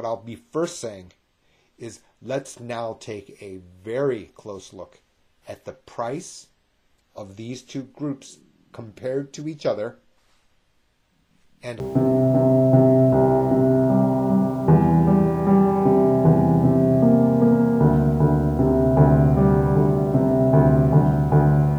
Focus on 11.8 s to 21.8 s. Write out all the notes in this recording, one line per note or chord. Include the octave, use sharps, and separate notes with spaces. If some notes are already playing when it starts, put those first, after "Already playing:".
Already playing: C2
C3
C3
C3
C2
C3
G3
G3
E2
G3
G3
C3
E2
C3
A#3
A#3
D2
D2
C3
D2
G3
D2
C3
D2
D2
D2